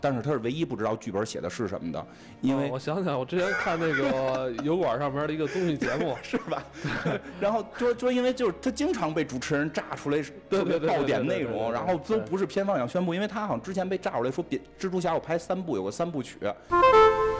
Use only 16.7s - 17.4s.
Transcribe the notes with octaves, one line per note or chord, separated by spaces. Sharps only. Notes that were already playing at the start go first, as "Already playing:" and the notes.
F4
C5
A4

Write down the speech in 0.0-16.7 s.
但是他是唯一不知道剧本写的是什么的，因为哦我想起来，我之前看那个 油管上面的一个综艺节目，是吧？然后就就，因为就是他经常被主持人炸出来特别爆点内容，然后都不是片方想宣布，因为他好像之前被炸出来说别蜘蛛侠我拍三部，有个三部曲，